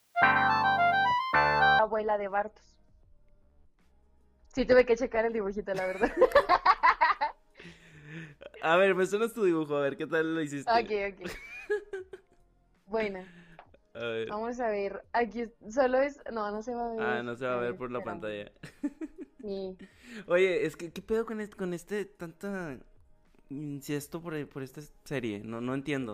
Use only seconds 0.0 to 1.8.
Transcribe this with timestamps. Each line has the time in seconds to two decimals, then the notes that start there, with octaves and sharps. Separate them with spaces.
0.16 F5
0.22 G2 D3 A3 C4 G4 G5
0.35 G5
0.49 A5
0.63 G5
0.78 F5
0.92 G5
1.05 B5
1.19 C6
1.33 D2 D3 A3 D4 A5
1.60 G5